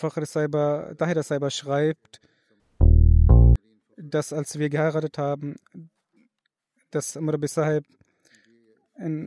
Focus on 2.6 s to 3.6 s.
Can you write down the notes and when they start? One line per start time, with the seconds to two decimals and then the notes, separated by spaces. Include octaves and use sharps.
2.81 D#1
3.29 A#1